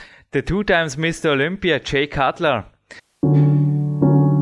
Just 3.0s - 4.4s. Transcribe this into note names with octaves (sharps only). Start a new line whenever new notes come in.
D3 F#3 C#4
D3 F#3 C#4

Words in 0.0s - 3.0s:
The two times Mr. Olympia, Jay Cutler,